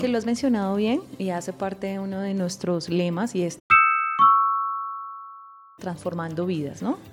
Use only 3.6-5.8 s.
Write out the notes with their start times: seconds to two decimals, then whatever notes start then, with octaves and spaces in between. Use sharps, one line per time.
3.70 D#6 E6 G6 C7 C#7 E7
4.19 C#6 E6